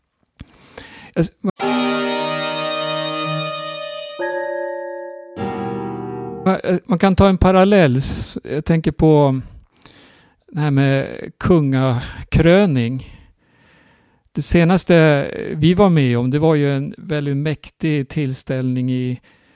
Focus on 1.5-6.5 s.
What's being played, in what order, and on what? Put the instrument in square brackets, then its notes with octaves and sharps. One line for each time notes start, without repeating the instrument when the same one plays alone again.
[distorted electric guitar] D#3 A#4 [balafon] B3 G4 G5 [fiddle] D5 D#5
[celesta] F4 C#5 D5 A5 G#6 A#6
[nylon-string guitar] D#2 B2 G3 A#3 E4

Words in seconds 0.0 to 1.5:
Alltså,